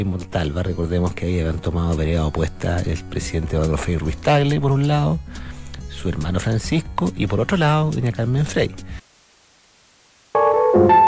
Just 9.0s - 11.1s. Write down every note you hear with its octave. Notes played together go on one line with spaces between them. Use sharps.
A4 A#4 D5 G#5 C#6
A4 B4
E2 G2 G#3 F4 F#4 C5
A5